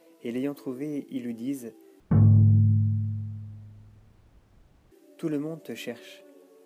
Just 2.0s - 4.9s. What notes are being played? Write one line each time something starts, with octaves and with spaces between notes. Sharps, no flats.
G#2 D3 E3 A3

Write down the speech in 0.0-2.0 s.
et l'ayant trouvé, ils lui disent